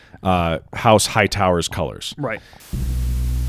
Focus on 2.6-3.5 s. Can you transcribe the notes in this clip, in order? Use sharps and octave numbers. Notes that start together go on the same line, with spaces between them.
B1